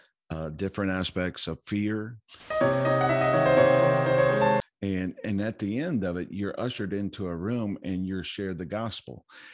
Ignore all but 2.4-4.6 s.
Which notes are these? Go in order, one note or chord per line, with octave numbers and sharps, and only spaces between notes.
D#5
C3 C#5
D#4 D#5
F#5
D#4 E5
D#5
D#3 C#5
C5
C3 C#5
D#3
D#4 C5
C#5
G#3 C5
A5